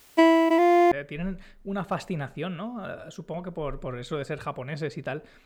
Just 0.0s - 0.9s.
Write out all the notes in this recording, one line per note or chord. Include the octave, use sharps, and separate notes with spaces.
E4
E4
F4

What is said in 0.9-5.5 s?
Eh, tienen una fascinación, ¿no? Eh, supongo que por, por eso de ser japoneses y tal,